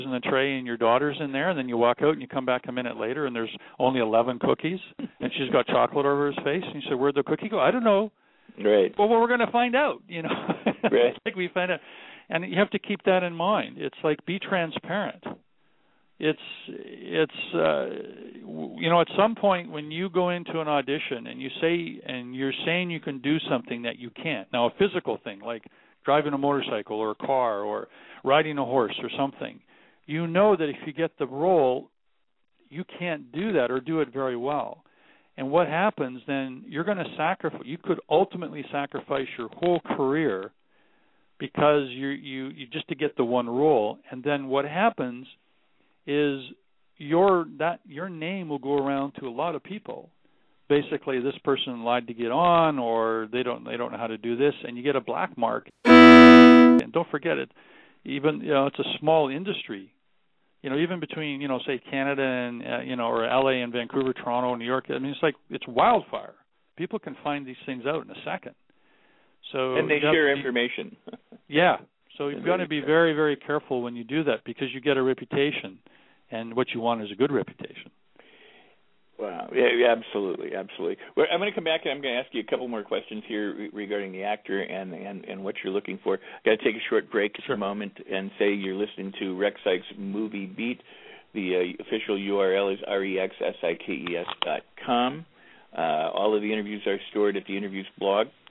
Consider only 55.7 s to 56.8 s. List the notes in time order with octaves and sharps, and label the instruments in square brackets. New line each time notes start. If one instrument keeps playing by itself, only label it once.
[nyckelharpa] B3 E4